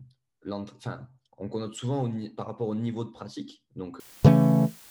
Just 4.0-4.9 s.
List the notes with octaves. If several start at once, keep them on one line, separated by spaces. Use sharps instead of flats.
C#3 E3 A3 C#4